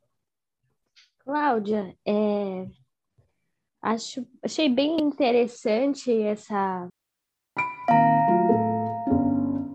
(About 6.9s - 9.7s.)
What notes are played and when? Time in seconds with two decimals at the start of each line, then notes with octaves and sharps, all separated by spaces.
7.57 B5 D7
7.88 A#2 D#3 C4 F5 A#5
8.28 F#3 A3 F4
8.49 A2 A4
9.07 G1 C#4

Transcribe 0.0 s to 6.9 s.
Cláudia, é, acho, achei bem interessante essa,